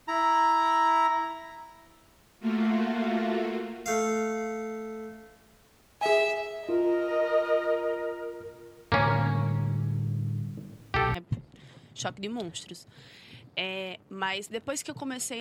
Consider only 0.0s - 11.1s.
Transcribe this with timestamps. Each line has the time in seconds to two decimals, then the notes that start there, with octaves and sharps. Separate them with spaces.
0.08 E4 A#5
2.40 A3 A#3 F4 F#4
3.86 A3 F5
6.01 G#4 E5 G#5
6.69 F4 A#4 D#5
8.92 A2 D3 G3 A#3 C#4
10.94 B1 G4 A4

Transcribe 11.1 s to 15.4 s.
é choque de monstros. É, mas depois que eu comecei